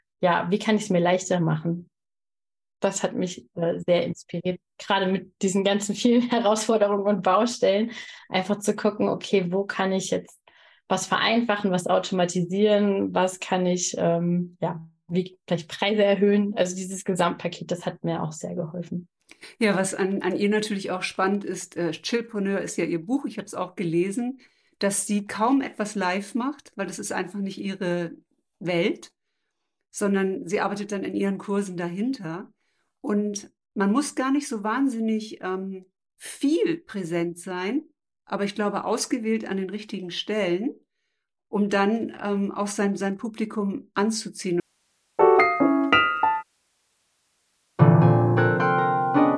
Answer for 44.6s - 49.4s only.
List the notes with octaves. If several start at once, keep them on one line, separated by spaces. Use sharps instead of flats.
F#4 G4 A4 D5
F5 D#6 C7
C#4 E4 C#5
D#6 F6 B6 D7 E7 F7
A5
F1 A#2 D3 E3
A#2 C4 G#5
C4 A4 A#4 F#6 G#6
A4 G5 C6 F6 F#6
A#4
B3 C#4 D4 G#4 D#5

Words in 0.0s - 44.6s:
ja, wie kann ich es mir leichter machen? das hat mich äh, sehr inspiriert, gerade mit diesen ganzen vielen Herausforderungen und Baustellen, einfach zu gucken, okay, wo kann ich jetzt was vereinfachen, was automatisieren, was kann ich, ähm, ja, wie vielleicht Preise erhöhen. Also dieses Gesamtpaket, das hat mir auch sehr geholfen. Ja, was an, an ihr natürlich auch spannend ist, äh, Chillpreneur ist ja ihr Buch, ich habe es auch gelesen, dass sie kaum etwas live macht, weil das ist einfach nicht ihre Welt, sondern sie arbeitet dann in ihren Kursen dahinter. Und man muss gar nicht so wahnsinnig ähm, viel präsent sein, aber ich glaube ausgewählt an den richtigen Stellen, um dann ähm, auch sein, sein Publikum anzuziehen.